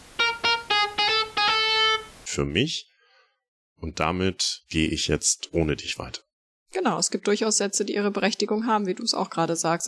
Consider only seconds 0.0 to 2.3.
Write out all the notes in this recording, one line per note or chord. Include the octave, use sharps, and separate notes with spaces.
A#4
A#4
G#4
G#4
A4
G#4
A4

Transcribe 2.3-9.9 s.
für mich und damit gehe ich jetzt ohne dich weiter. Genau, es gibt durchaus Sätze, die ihre Berechtigung haben, wie du es auch gerade sagst.